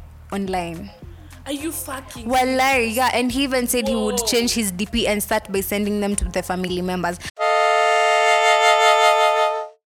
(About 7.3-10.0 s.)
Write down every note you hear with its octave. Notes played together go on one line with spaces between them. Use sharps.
A4 D#5 F5